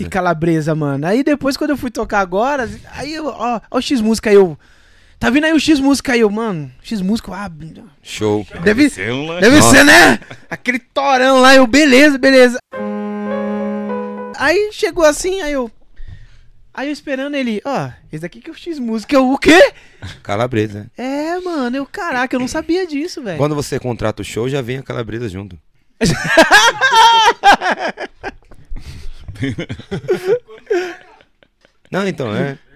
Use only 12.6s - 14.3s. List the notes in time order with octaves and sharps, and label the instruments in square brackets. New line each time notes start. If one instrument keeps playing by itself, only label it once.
[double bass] G#3 [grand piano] C5
[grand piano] C5
C#5
C#5
B4
B4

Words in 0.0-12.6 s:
e calabresa, mano. Aí depois, quando eu fui tocar agora, aí eu, ó, ó o X música aí, eu. Tá vindo aí o X música aí, eu, mano. X músico, ah, Show. deve, Ser um deve ser, né? Aquele torão lá, eu, beleza, beleza.